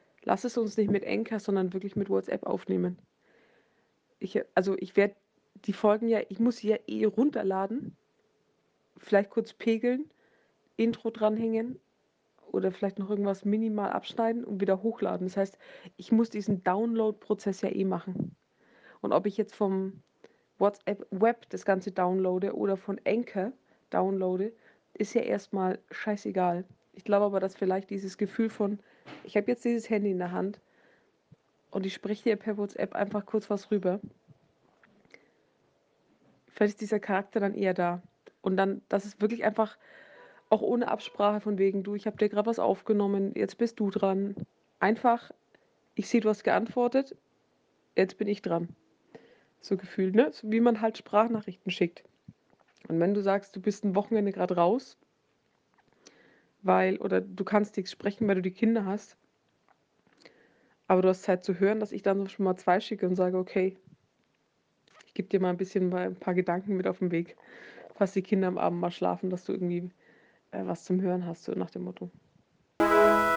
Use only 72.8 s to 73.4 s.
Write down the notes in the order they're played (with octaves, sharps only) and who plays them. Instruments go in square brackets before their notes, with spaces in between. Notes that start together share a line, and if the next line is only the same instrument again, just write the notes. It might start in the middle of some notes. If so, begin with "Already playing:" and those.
Already playing: [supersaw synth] G#3 E4
[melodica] B4 E5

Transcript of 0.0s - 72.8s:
lass es uns nicht mit Anchor, sondern wirklich mit WhatsApp aufnehmen. Ich, also ich werde die Folgen ja, ich muss sie ja eh runterladen, vielleicht kurz pegeln Intro dranhängen oder vielleicht noch irgendwas minimal abschneiden und wieder hochladen. Das heißt, ich muss diesen Download-Prozess ja eh machen. Und ob ich jetzt vom WhatsApp Web das Ganze downloade oder von Anchor downloade, ist ja erstmal scheißegal. Ich glaube aber, dass vielleicht dieses Gefühl von, ich habe jetzt dieses Handy in der Hand und ich spreche dir per WhatsApp einfach kurz was rüber. Vielleicht ist dieser Charakter dann eher da. Und dann, dass es wirklich einfach auch ohne Absprache von wegen, du, ich habe dir gerade was aufgenommen, jetzt bist du dran. Einfach, ich sehe, du hast geantwortet, jetzt bin ich dran. So gefühlt, ne? So wie man halt Sprachnachrichten schickt. Und wenn du sagst, du bist ein Wochenende gerade raus, weil, oder du kannst nichts sprechen, weil du die Kinder hast, aber du hast Zeit zu hören, dass ich dann schon mal zwei schicke und sage, okay, ich gebe dir mal ein bisschen mal ein paar Gedanken mit auf den Weg, falls die Kinder am Abend mal schlafen, dass du irgendwie äh, was zum Hören hast, so nach dem Motto.